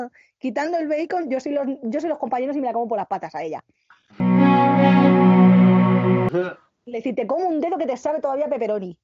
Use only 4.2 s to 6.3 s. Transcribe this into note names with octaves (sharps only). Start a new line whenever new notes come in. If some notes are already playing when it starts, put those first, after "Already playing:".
Already playing: B2 F#3
C#4
C#4